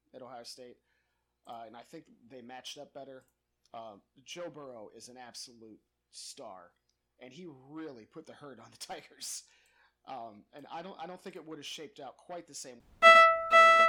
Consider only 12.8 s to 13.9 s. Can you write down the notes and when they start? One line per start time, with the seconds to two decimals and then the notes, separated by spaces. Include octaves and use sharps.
13.03 E5
13.52 E5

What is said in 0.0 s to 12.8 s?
at Ohio State, uh, and I think they matched up better. Um, Joe Burrow is an absolute star, and he really put the hurt on the Tigers. Um, and I don't, I don't think it would have shaped out quite the same